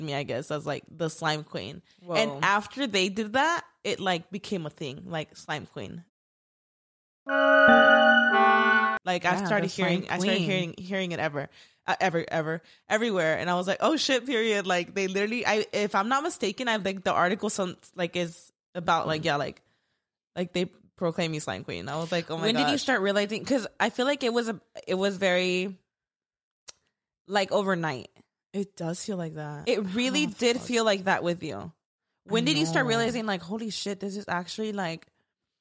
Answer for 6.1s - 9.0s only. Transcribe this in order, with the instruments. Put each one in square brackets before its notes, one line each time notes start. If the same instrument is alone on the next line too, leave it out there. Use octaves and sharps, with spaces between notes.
[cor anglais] C#4 [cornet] D#5 [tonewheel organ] F#6
[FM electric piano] A#3 G5 A6
[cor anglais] A3 [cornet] G4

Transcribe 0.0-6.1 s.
me, I guess, as like the slime queen. Whoa. And after they did that, it like became a thing, like slime queen.